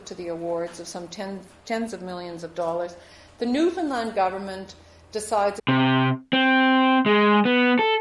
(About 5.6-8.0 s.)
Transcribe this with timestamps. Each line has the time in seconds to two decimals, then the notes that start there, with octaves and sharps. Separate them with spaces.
5.68 C3
6.33 C4
7.06 G#3
7.45 B3
7.79 A4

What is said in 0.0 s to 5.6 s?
to the awards of some ten, tens of millions of dollars. The Newfoundland government decides